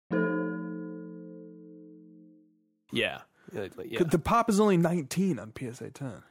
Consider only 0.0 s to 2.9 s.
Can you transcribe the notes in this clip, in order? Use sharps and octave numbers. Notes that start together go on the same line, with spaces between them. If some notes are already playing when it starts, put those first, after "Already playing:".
F3 A3 D#4 A4 C5